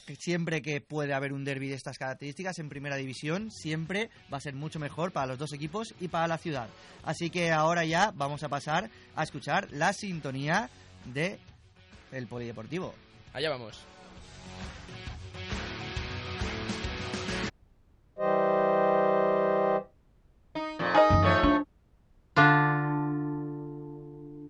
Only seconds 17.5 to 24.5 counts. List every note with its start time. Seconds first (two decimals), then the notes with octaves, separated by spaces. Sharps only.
18.19 E3 G3 G4 C5 D#5
20.55 D#4
20.79 F2 A#2
20.95 D#4 G#4 A#4 D#5
21.10 F#2 E3
21.23 F3 A3 C#5
21.43 D4
22.36 D3 D4 F4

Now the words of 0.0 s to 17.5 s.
siempre que puede haber un derby de estas características en primera división, siempre va a ser mucho mejor para los dos equipos y para la ciudad. Así que ahora ya vamos a pasar a escuchar la sintonía de el Polideportivo. Allá vamos.